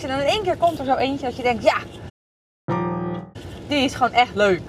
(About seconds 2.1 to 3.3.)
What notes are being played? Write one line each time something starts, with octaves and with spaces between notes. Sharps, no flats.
D#1 F3 A#5 D6